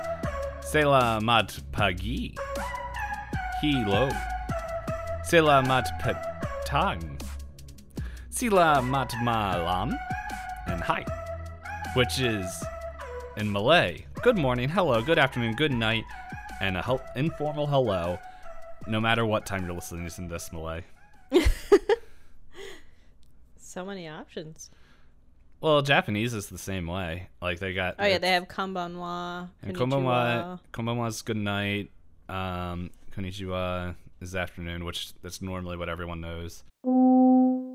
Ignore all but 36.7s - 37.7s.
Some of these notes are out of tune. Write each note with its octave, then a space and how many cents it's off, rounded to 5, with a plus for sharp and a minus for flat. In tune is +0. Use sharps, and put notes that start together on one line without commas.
C4 -40